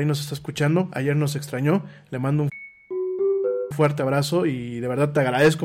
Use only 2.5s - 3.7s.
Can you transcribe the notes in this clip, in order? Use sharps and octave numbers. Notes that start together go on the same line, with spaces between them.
C#7
F#4
G4
B4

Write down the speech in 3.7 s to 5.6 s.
fuerte abrazo y de verdad te agradezco